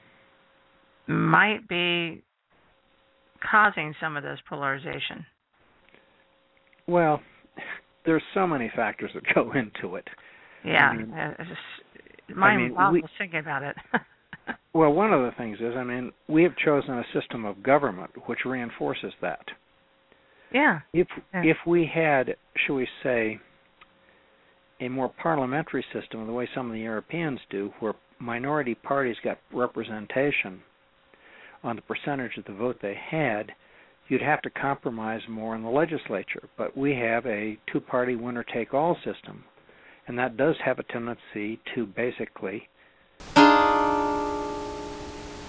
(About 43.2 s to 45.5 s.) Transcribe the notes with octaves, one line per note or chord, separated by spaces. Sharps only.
D4 D#4 F4 G#4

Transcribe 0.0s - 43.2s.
might be causing some of this polarization? Well, there's so many factors that go into it. Yeah, I mean, just mind mean, boggles we- thinking about it. Well, one of the things is, I mean, we have chosen a system of government which reinforces that. yeah. If Yeah. if we had, shall we say, a more parliamentary system, the way some of the Europeans do, where minority parties got representation on the percentage of the vote they had, you'd have to compromise more in the legislature. But we have a two-party winner-take-all system, and that does have a tendency to basically